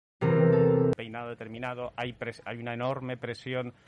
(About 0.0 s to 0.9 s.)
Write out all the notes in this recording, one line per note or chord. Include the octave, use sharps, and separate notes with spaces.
E2 C3 E3 A#4
A4